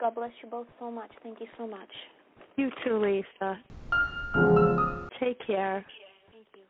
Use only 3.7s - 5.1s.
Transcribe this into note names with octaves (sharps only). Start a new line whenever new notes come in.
F6
E2 C#3 F3 G#3 B3 F6
E6
D#6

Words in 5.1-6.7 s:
Take care. Thank you.